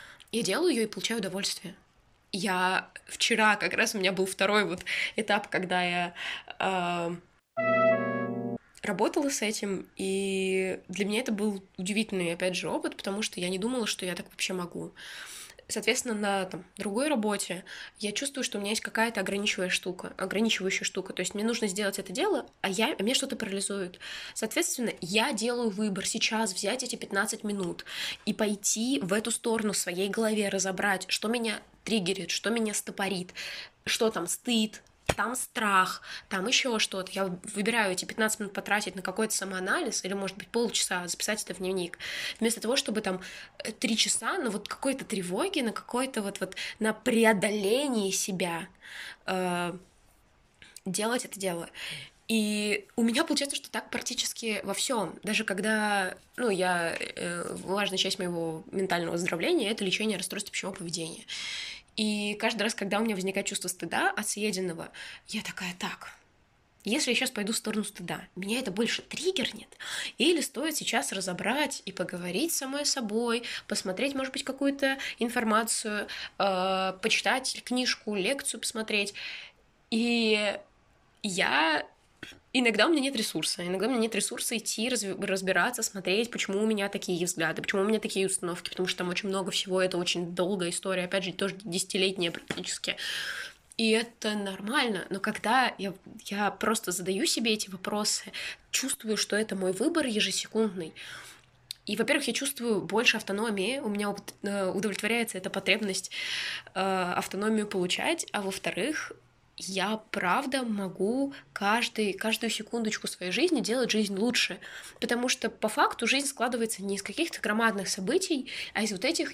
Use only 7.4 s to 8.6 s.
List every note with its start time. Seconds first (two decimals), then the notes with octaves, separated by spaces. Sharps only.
7.58 B2 G3 A#3 E5
7.92 C#5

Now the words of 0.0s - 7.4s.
я делаю ее и получаю удовольствие я вчера как раз у меня был второй вот этап, когда я э,